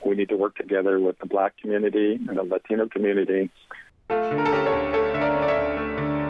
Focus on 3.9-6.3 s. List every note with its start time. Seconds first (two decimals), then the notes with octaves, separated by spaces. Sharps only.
4.10 A3 F4 A4
4.31 D3
4.38 A#4
4.45 A4
4.52 C#4 G4 A#4
4.66 A4 C#5
4.72 D2
4.93 A3 A4 C#5
5.14 D3 E5
5.21 A#4 D5
5.35 C#4
5.42 D5
5.48 C#5 E5
5.55 D2
5.77 A3
5.98 D3